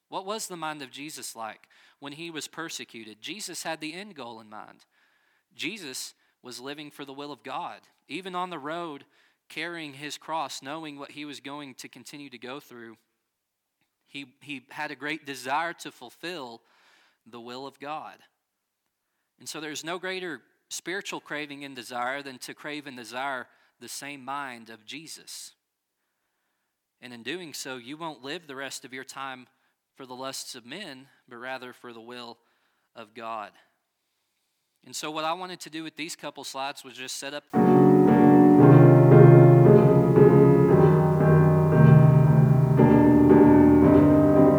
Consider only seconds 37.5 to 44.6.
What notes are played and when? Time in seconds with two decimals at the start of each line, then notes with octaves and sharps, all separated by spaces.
37.53 C#3 F#3 A#3 D4 F#4
38.05 C#3 F#3 A#3 D4 F#4
38.58 C3 D#3 G#3 C#4 F4
39.10 C3 D#3 G#3 C#4 F4
39.63 D2 C#3 F3 G#3
40.15 D2 C#3 F3 G#3
40.68 F#2 D#3 G3
41.20 F#2 D#3 G3
41.72 D2 C3 D#3
42.24 D2 C3 D#3
42.77 E2 B2 G3 A#3 D4
43.29 E2 B2 G3 A#3 D4
43.82 G2 D3 G3 C4 D#4
44.34 D3 G3 C4 D#4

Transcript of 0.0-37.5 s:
What was the mind of Jesus like when he was persecuted? Jesus had the end goal in mind. Jesus was living for the will of God, even on the road, carrying his cross, knowing what he was going to continue to go through. He, he had a great desire to fulfill the will of God. And so there's no greater spiritual craving and desire than to crave and desire the same mind of Jesus. And in doing so, you won't live the rest of your time for the lusts of men, but rather for the will of God. And so, what I wanted to do with these couple slides was just set up